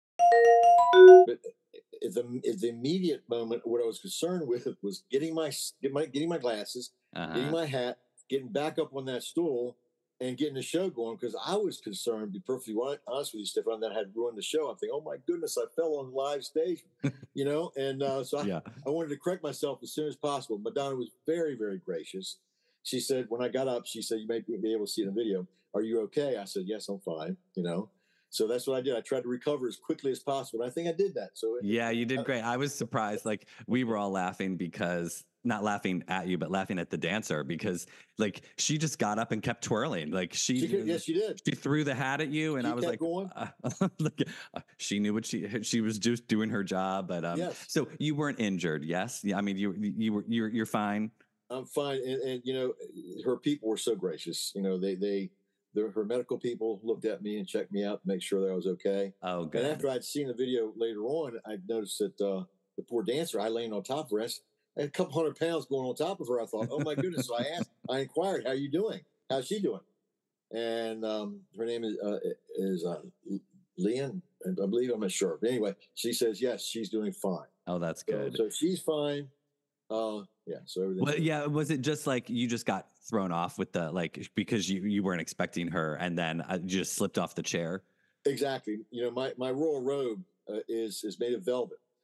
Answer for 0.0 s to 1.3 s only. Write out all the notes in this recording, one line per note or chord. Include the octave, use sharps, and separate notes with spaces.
F5
A#4
F5
F5
B5
F#4
F5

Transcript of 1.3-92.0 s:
But at the, at the immediate moment, what I was concerned with was getting my get my getting my glasses, getting Uh-huh. my hat, getting back up on that stool, and getting the show going because I was concerned, to be perfectly honest with you, Stefan, that I had ruined the show. I'm thinking, oh my goodness, I fell on live stage, you know, and uh, so I, Yeah. I wanted to correct myself as soon as possible. Madonna was very, very gracious. She said, when I got up, she said, you may be able to see in the video. Are you okay? I said, yes, I'm fine. You know, so that's what I did. I tried to recover as quickly as possible. And I think I did that. So Yeah, you did great. I was surprised. Like we were all laughing because not laughing at you, but laughing at the dancer because like she just got up and kept twirling. Like she, she could, yes, she did. she threw the hat at you, and She I was kept like, uh, like, uh, she knew what she she was just doing her job. But um, Yes. so you weren't injured, yes? Yeah, I mean you you were you're you're fine. I'm fine. And, and you know, her people were so gracious. You know, they they the, her medical people looked at me and checked me out to make sure that I was okay. Oh, good. And after I'd seen the video later on, I noticed that uh, the poor dancer, I laying on top of her, a couple hundred pounds going on top of her. I thought, oh my goodness. So I asked, I inquired, how you doing? How's she doing? And um, her name is uh, is uh, Leanne, I believe. I'm not sure. But anyway, she says yes, she's doing fine. oh, that's good. so she's fine. Uh, yeah. So everything. Well, yeah, was it just like you just got thrown off with the like because you you weren't expecting her, and then uh, you just slipped off the chair? Exactly. You know, my, my royal robe uh, is is made of velvet,